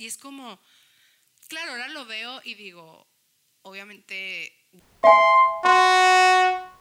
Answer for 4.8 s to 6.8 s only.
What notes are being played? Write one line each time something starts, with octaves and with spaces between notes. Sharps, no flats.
E5 G#5 C6
F#4 C6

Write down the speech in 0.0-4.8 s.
Y es como, claro, ahora lo veo y digo, obviamente,